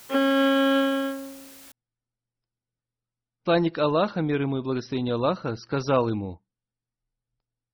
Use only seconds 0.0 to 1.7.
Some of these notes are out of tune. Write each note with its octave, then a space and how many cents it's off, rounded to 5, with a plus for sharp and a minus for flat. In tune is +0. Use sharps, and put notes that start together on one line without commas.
C#4 -30